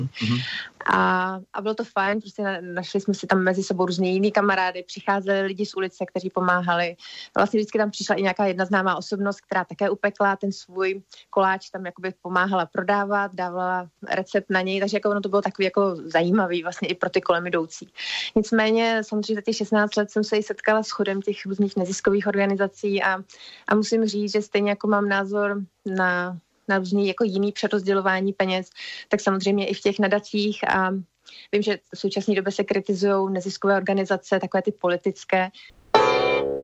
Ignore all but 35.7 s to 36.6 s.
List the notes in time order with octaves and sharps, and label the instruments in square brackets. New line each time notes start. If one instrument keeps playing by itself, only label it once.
[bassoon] C#2 [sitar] B2 C4 [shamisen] A4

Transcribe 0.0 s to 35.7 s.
Mm-hmm. A, a bylo to fajn, prostě na, našli jsme si tam mezi sebou různě jiný kamarády, přicházeli lidi z ulice, kteří pomáhali. Vlastně vždycky tam přišla i nějaká jedna známá osobnost, která také upekla ten svůj koláč, tam jakoby pomáhala prodávat, dávala recept na něj, takže jako ono to bylo takový jako zajímavý vlastně i pro ty kolem jdoucí. Nicméně samozřejmě za těch 16 let jsem se i setkala s chodem těch různých neziskových organizací a, a musím říct, že stejně jako mám názor na, na různý jako jiný přerozdělování peněz, tak samozřejmě i v těch nadacích a Vím, že v současné době se kritizují neziskové organizace, takové ty politické.